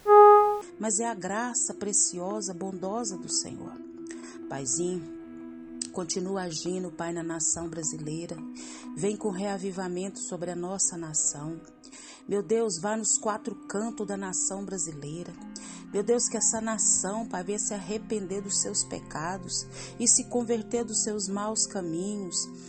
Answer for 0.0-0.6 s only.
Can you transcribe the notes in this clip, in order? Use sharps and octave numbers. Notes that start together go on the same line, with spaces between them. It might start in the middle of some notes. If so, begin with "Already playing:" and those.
G#4